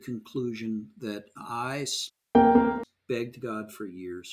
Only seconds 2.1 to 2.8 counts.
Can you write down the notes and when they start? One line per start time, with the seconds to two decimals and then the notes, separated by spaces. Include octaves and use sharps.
2.35 A#3 G5
2.55 A#3